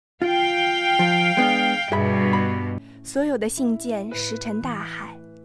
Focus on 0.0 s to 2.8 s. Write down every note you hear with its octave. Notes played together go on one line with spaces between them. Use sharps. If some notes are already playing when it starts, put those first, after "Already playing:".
F4 F5 G5
F3
G#3 B3 D4
G2 B2 G#4 E5 B5
B5